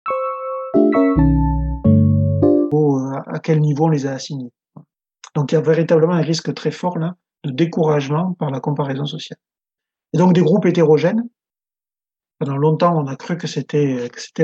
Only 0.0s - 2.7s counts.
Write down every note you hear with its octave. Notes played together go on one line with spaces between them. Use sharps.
C5 C#6 E6
A3 D4 F4 G4 E5
C#4 A#4 E5 C#6 E6 B6
B1 D#3 C#4 A5
G2 D3 A3 C#5
D4 F4 G4 C5 D5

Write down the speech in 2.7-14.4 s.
à quel niveau on les a assignés. Donc il y a véritablement un risque très fort là de découragement par la comparaison sociale. Et donc des groupes hétérogènes. Pendant longtemps, on a cru que c'était que c'était